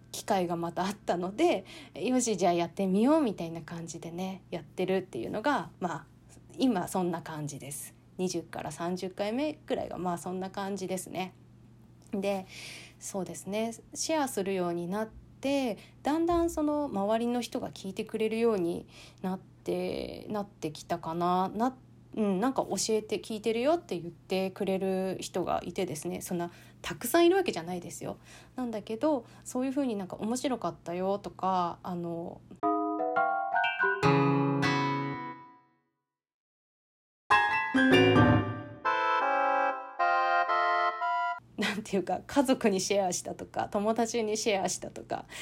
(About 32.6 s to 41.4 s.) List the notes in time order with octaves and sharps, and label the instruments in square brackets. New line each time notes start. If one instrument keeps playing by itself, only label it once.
[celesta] D#4 G#4 F5 B5 D#6
B4 E5 F#5
E5 F5 G5 C6 C#6 F6
F5 F#5 G#5 A#5 F#6 G6
G6 D7 E7 F7 G7
G4 B5 C6 F#6 G6
[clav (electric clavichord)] C#3 G#4 [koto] E3 F3
[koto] B3 E4 F#4
[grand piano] G#5 A#5 C6 G#6 A#6 E7
A5 B6 E7
C4 G6 G#6
A1 F#4 B4 A6 D7 F7
D#1 G#1 B2 D4 D6 G6
[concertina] E4 A4 B4 C5 A5 C6
C#4 E4 G4 C5
F4 C5 D#5 F5 G5
F4 A4 D#5 E5 C6
F5 B5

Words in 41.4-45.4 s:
なんていうか家族にシェアしたとか友達にシェアしたとか